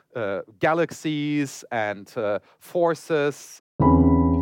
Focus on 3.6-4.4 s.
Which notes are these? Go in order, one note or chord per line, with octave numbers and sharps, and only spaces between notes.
E2 C4 C#4 B5